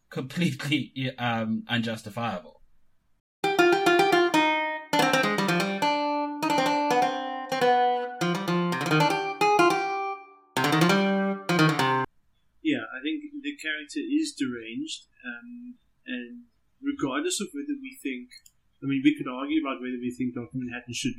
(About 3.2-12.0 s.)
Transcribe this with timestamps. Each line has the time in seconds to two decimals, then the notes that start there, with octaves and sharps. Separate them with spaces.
3.44 G4
3.59 F4
3.72 G4
3.86 F4
3.99 G4
4.12 F4
4.34 D#4
4.93 D4
4.99 B3
5.02 C4
5.13 C4
5.23 G#3
5.38 G3
5.48 F3
5.60 G3
5.82 D4
6.42 D#4
6.50 D4
6.58 C4
6.66 D4
6.90 B3
7.02 C4
7.52 C4
7.61 B3
8.21 F3
8.35 G3
8.48 F3
8.72 C3
8.81 D3
8.86 F3
8.91 D#3
9.00 D4
9.10 G4
9.41 G#4
9.59 F4
9.70 G4
10.57 C3
10.64 D3
10.72 D#3
10.81 F3
10.89 G3
11.49 F3
11.59 D#3
11.69 D3
11.79 C3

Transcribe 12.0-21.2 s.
Yeah, I think the character is deranged, um, and regardless of whether we think, I mean, we could argue about whether we think Doctor Manhattan should